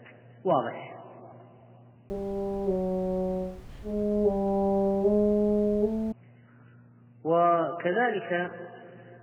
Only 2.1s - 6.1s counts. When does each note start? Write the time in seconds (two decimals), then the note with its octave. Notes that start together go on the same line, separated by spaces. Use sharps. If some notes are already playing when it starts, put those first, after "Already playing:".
Already playing: G3
2.67 F#3
3.85 G#3
4.25 G3
5.04 G#3
5.82 A3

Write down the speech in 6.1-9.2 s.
وكذلك